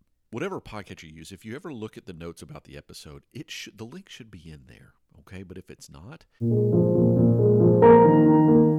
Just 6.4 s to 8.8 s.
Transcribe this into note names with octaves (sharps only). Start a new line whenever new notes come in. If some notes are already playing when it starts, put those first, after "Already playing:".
Already playing: A#2
G#3
F3
A#2
A#2
G#3
F3
A#3 A#4 A#5
D#3
D#3
A#3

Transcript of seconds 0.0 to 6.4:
whatever podcast you use, if you ever look at the notes about the episode, it should the link should be in there. Okay, but if it's not,